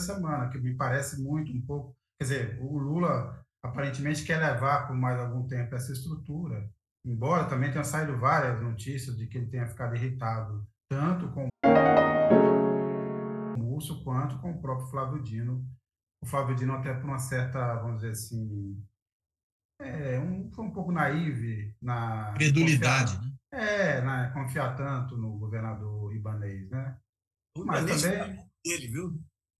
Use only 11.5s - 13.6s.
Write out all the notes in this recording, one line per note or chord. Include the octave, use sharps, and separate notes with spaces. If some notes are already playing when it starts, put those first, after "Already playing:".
D#3 A#3 C#4 F5
D#5
F#5
D#5
C#3 F#3 A3 C#4 C#5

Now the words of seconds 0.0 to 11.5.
semana, que me parece muito um pouco. Quer dizer, o Lula aparentemente quer levar por mais algum tempo essa estrutura, embora também tenha saído várias notícias de que ele tenha ficado irritado tanto com o